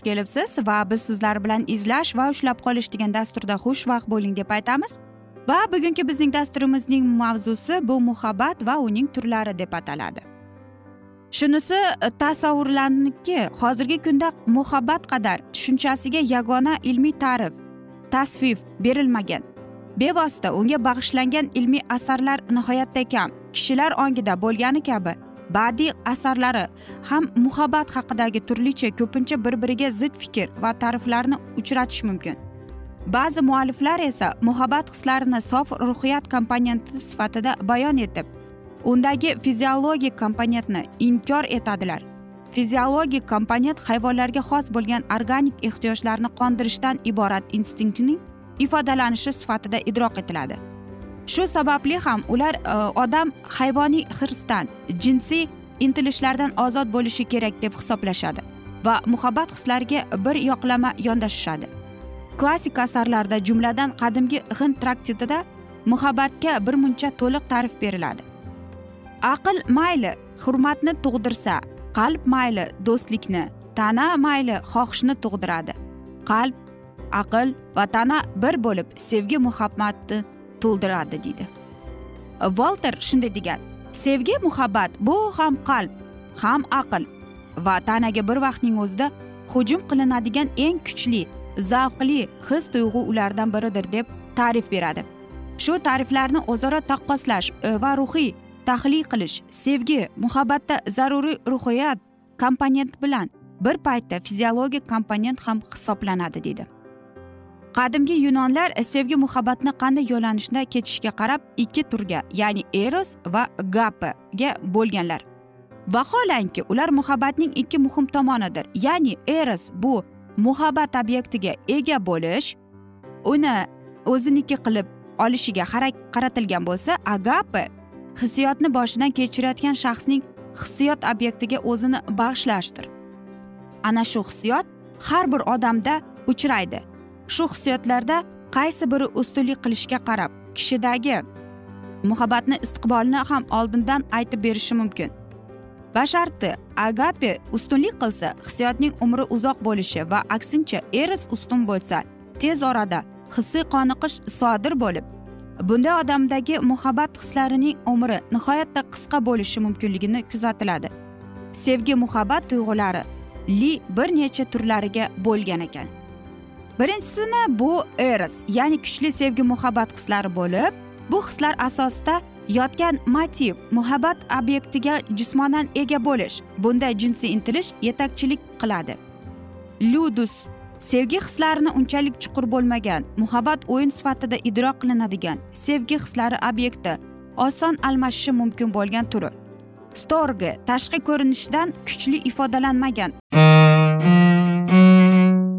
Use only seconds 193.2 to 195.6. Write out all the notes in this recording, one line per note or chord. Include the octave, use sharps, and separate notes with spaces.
D#3
F3
F#3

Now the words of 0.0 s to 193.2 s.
kelibsiz va biz sizlar bilan izlash va ushlab qolish degan dasturda xushvaqt bo'ling deb aytamiz. Va bugungi bizning dasturimizning mavzusi bu muhabbat va uning turlari deb ataladi. Shunisi e, tasavvurlanki hozirgi kunda muhabbat qadar tushunchasiga yagona ilmiy ta'rif tasvif berilmagan. Bevosita unga bag'ishlangan ilmiy asarlar nihoyatda kam. Kishilar ongida bo'lgani kabi badiiy asarlari ham muhabbat haqidagi turlicha ko'pincha bir biriga zid fikr va ta'riflarni uchratish mumkin. Ba'zi mualliflar esa muhabbat hislarini sof ruhiyat komponenti sifatida bayon etib undagi fiziologik komponentni inkor etadilar. Fiziologik komponent hayvonlarga xos bo'lgan organik ehtiyojlarni qondirishdan iborat instinktning ifodalanishi sifatida idrok etiladi. Shu sababli ham ular e, odam hayvoniy hirsdan jinsiy intilishlardan ozod bo'lishi kerak deb hisoblashadi va muhabbat hislariga bir yoqlama yondashishadi. Klassik asarlarda jumladan qadimgi hind traktitida muhabbatga bir muncha to'liq ta'rif beriladi. Aql mayli hurmatni tug'dirsa qalb mayli do'stlikni tana mayli xohishni tug'diradi. Qalb aql va tana bir bo'lib sevgi muhabbatni to'ldiradi deydi. Volter shunday degan sevgi muhabbat bu ham qalb ham aql va tanaga bir vaqtning o'zida hujum qilinadigan eng kuchli zavqli his tuyg'u ulardan biridir deb ta'rif beradi. Shu ta'riflarni o'zaro taqqoslash va ruhiy tahlil qilish sevgi muhabbatda zaruriy ruhiyat komponent bilan bir paytda fiziologik komponent ham hisoblanadi deydi qadimgi yunonlar e, sevgi muhabbatni qanday yo'nalishda ketishiga qarab ikki turga ya'ni eros va gapaga bo'lganlar. Vaholanki ular muhabbatning ikki muhim tomonidir ya'ni eros bu muhabbat obyektiga ega bo'lish uni o'ziniki qilib olishiga qaratilgan bo'lsa agape hissiyotni boshidan kechirayotgan shaxsning hissiyot obyektiga o'zini bag'ishlashdir. Ana shu hissiyot har bir odamda uchraydi. Shu hissiyotlarda qaysi biri ustunlik qilishga qarab kishidagi muhabbatni istiqbolini ham oldindan aytib berishi mumkin. Basharti agape ustunlik qilsa hissiyotning umri uzoq bo'lishi va aksincha eris ustun bo'lsa tez orada hissiy qoniqish sodir bo'lib bunday odamdagi muhabbat hislarining umri nihoyatda qisqa bo'lishi mumkinligini kuzatiladi. Sevgi muhabbat tuyg'ulari li bir necha turlariga bo'lgan ekan. Birinchisini bu eros ya'ni kuchli sevgi muhabbat hislari bo'lib bu hislar asosida yotgan motiv muhabbat obyektiga jismonan ega bo'lish bunda jinsiy intilish yetakchilik qiladi. Ludus sevgi hislarini unchalik chuqur bo'lmagan muhabbat o'yin sifatida idrok qilinadigan sevgi hislari obyekti oson almashishi mumkin bo'lgan turi. Storge tashqi ko'rinishdan kuchli ifodalanmagan